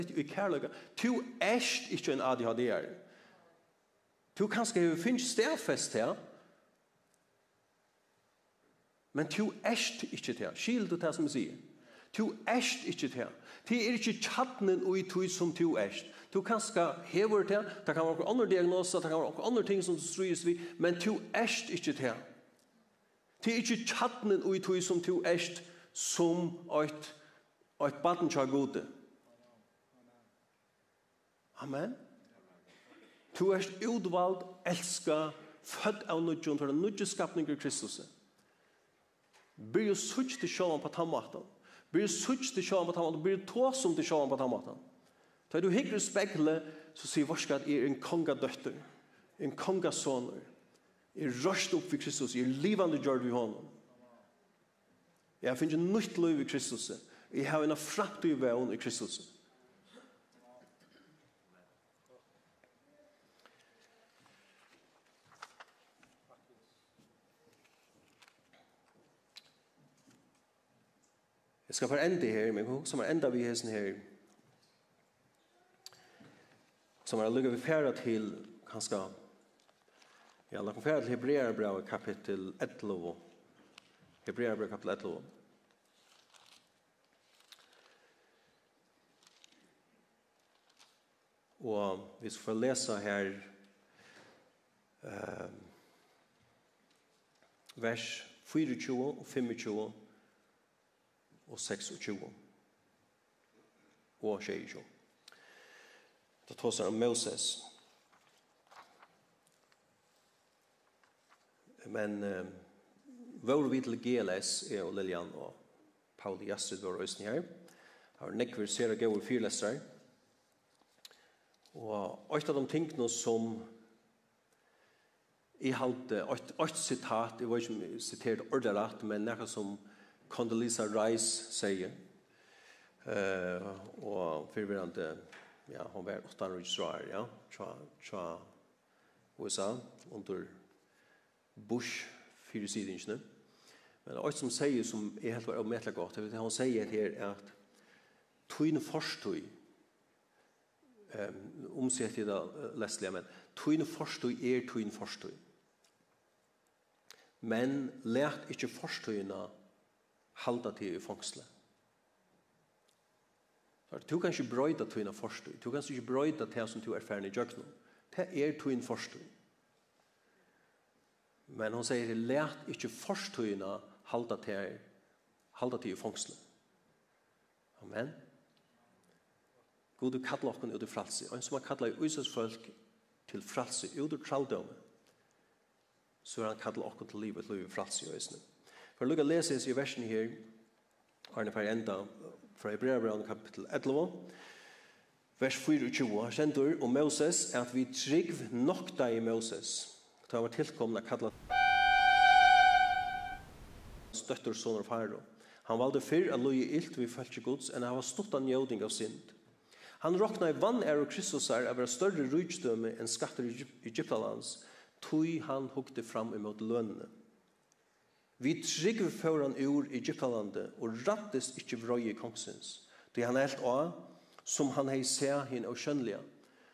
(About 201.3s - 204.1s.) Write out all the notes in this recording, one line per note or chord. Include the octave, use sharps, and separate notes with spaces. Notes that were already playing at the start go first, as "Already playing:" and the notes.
F#5 G5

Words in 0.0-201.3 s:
vet ikke i. Du er ikke en ADHD-er. Du kanskje har finnet stedfest her. Men du er ikke til. Skil du det som jeg sier. Du er ikke til. Det er ikke tjattnen og i tog som du er. Du kanskje hever til. Det kan være andre diagnoser, det kan være andre ting som du strys vi. Men du er ikke til. Det er ikke tjattnen ui tui som tu erst som eit, eit baden tja gode. Amen. Tu erst utvald, elska, født av nudjon, for nudjon skapning i Kristus. Byr jo sutt til sjåan på tammaktan. Byr jo sutt til sjåan på tammaktan. Byr jo tåsom til sjåan på tammaktan. Da du hikker i spekle, så sier varska at er en kongadøtter, en kongasoner. Jeg er røst opp for Kristus. Er livande gjør vi honom. Jeg finner nytt liv i Kristus. Jeg har en framtid vevn i Kristus. Jeg skal bare ende her, men som er enda vi hesten her, som er lukket vi færre til kanskje Ja, la konfera til Hebreerbrev kapittel 11. Hebreerbrev kapittel 11. Og vi skal få lese her eh, vers 24 og 25 og 26 og 26. Det tar seg Moses. Moses. Men eh, vår vi til GLS, er og Lilian og Paul Jastrid var også her. Det var nekver ser og gøyre fyrlesere. Og et av de tingene som jeg halte, et sitat, jeg var ikke sitert ordet men noe som Condoleezza Rice sier, uh, og fyrverande, ja, hun var 8 år i Israel, ja, tja, tja, USA, under Bush fyrir sidingene. Men alt som sier som er helt var avmetla godt, det han sier her er at tøyne forstøy um, omsett i det leslige, men tøyne forstøy er tøyne forstøy. Men lært ikke forstøyene halda til i fangsle. Du kan ikke brøyda tøyne forstøy. Du kan ikke brøyda til som du er ferdig i jøkken. Det er tøyne forstøy. Men hon säger lärt inte förståna halda till halda till fångslen. Amen. God du kallar oss ut i fralse. Og en som har kallat Jesus folk til fralse, ut i traldom, så er han kallar oss til livet, livet fralse i øsene. For lukka leses i versen her, Arne Per enda, fra Hebreabraun kapitel 11, vers 24, kjentur om Moses, at vi trygg nokta i Moses, da han var tilkomna kalla